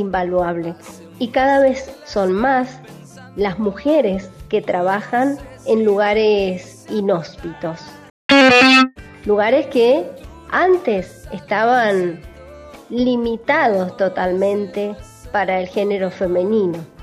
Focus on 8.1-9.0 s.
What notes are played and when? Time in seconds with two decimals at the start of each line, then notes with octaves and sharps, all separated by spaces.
8.31 C#4
8.41 C4
8.50 B3
8.61 C4